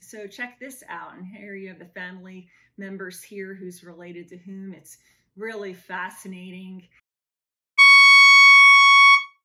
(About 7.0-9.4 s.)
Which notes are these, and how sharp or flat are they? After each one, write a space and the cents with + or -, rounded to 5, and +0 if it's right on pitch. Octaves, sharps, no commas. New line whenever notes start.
C#6 +5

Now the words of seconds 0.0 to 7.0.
So check this out. And here you have the family members here who's related to whom. It's really fascinating.